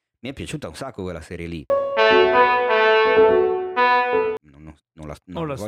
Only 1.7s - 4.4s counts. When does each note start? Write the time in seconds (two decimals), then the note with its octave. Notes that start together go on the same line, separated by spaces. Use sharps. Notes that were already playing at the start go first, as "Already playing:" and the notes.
Already playing: C#5
1.97 A3
2.11 F#4
2.21 A4
2.33 B3 B4
2.69 A3
3.05 B4
3.17 A4
3.29 F#4
3.77 B3
4.13 A4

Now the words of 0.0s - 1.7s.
Mi è piaciuta un sacco quella serie lì.